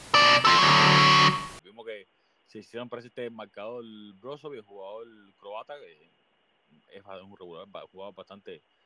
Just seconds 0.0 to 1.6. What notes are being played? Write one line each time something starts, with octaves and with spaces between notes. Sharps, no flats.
B2 D5
F4 A4
D3 F#3